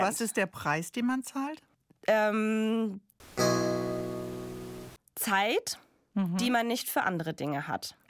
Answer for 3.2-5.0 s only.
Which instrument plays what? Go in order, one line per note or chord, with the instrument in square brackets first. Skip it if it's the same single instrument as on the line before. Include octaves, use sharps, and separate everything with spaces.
[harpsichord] B1 B2 E4 D#5 G#5 C6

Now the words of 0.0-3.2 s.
Und was ist der Preis, den man zahlt? Ähm,